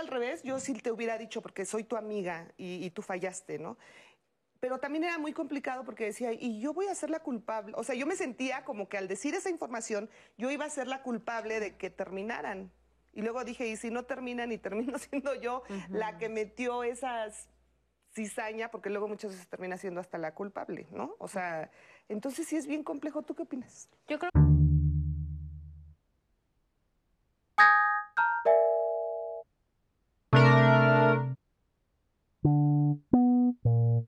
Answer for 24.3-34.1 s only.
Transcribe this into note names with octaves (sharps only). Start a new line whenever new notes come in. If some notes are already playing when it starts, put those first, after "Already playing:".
D#2 D3
G#5 D#6 G6 G#6 A#6
A5 A#5 F6 G6
A#4 D5 E5 G#5
C3 A3 D4 A#4
D3
B3
A#2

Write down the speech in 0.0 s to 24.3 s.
al revés, yo sí te hubiera dicho porque soy tu amiga y, y tú fallaste, ¿no? Pero también era muy complicado porque decía, y yo voy a ser la culpable. O sea, yo me sentía como que al decir esa información, yo iba a ser la culpable de que terminaran. Y luego dije, y si no terminan y termino siendo yo la que metió esas cizaña, porque luego muchas veces termina siendo hasta la culpable, ¿no? O sea, entonces sí es bien complejo. ¿Tú qué opinas? Yo creo